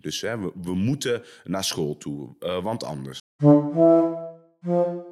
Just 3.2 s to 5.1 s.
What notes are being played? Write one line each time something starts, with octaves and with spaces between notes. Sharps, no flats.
D3
E3
F3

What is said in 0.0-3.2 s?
Dus we, we, moeten naar school toe, want anders.